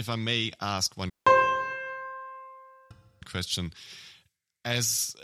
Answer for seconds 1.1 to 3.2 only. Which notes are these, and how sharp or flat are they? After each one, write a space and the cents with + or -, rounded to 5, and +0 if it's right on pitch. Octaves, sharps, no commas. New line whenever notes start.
C5 +10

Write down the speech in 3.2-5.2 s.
question, as